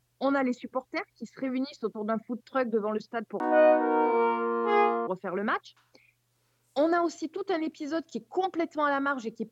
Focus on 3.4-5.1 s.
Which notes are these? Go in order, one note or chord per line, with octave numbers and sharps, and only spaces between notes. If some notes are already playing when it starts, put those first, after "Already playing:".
Already playing: B3 D#4 F#4
D#5 F#5
A#4
A#3 F4
G#4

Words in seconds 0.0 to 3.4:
On a les supporters qui se réunissent autour d'un food truck devant le stade pour